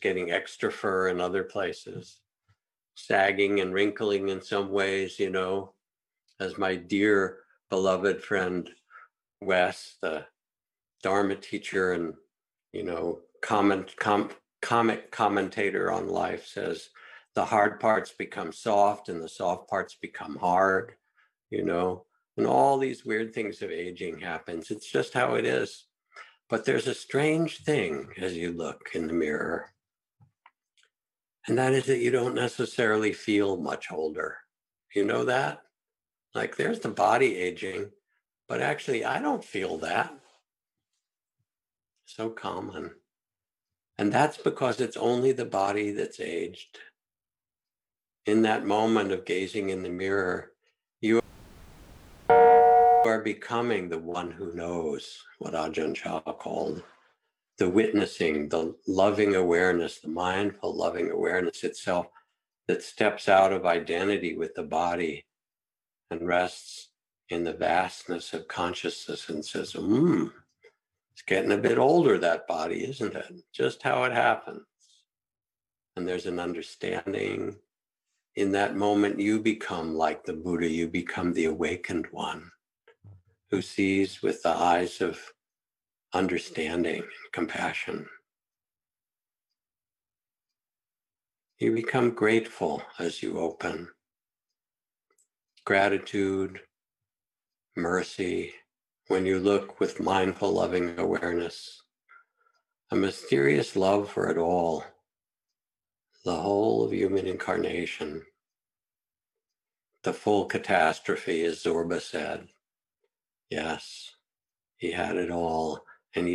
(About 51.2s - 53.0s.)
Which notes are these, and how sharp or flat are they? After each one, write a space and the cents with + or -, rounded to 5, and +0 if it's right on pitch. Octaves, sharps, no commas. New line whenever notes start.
A#4 +0 D5 +0 F#5 -30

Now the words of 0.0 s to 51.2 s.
getting extra fur in other places. sagging and wrinkling in some ways, you know, as my dear beloved friend Wes, the Dharma teacher and, you know, comment, com, comic commentator on life says, the hard parts become soft and the soft parts become hard, you know, and all these weird things of aging happens. It's just how it is. But there's a strange thing as you look in the mirror. And that is that you don't necessarily feel much older. You know that? Like there's the body aging, but actually, I don't feel that. So common. And that's because it's only the body that's aged. In that moment of gazing in the mirror, you